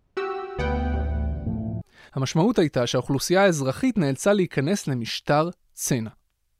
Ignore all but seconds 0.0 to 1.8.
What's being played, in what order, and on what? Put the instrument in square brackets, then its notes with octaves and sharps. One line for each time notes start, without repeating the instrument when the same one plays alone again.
[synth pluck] F#4 G4 E6
[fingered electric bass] D2 [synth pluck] B3 F#5 G5
[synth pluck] A1
[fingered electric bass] A2 F3